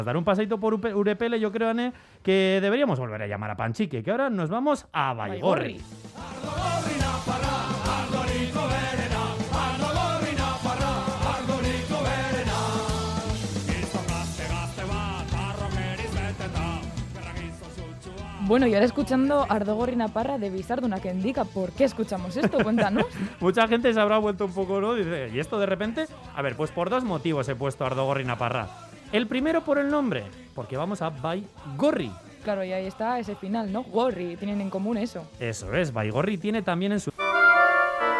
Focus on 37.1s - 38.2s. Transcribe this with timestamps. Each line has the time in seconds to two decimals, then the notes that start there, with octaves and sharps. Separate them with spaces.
37.19 G3 E4 F#4 D6
37.33 E4 F5
37.54 F4 C#5 D5
37.99 A#3 D4 E4